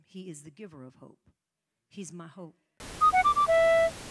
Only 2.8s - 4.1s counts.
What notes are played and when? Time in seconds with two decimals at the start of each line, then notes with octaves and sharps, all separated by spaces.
3.01 D#6
3.13 F#5
3.24 D6
3.36 D6
3.48 E5